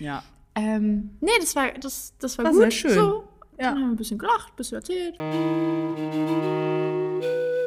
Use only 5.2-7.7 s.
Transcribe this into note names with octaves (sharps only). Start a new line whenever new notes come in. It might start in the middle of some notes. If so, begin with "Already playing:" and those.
Already playing: D#3
E4
D#3 D#4
D#4
E4
F#4
B4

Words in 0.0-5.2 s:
ja. Ähm, nee, das war, das, das war, War gut. sehr schön. So. Ja. Dann haben wir ein bisschen gelacht, ein bisschen erzählt.